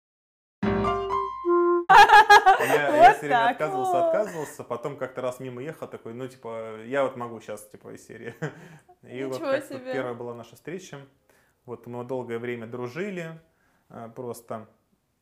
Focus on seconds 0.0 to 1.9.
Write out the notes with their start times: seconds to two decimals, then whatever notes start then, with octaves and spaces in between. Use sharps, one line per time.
0.63 A#1 G#2 G4
0.84 F5 C6 D6
1.10 B5 C6
1.44 F4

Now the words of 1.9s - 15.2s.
Я все время отказывался, отказывался, потом как-то раз мимо ехал, такой, ну, типа, я вот могу сейчас, типа, из серии. И вот первая была наша встреча. Вот мы долгое время дружили, э, просто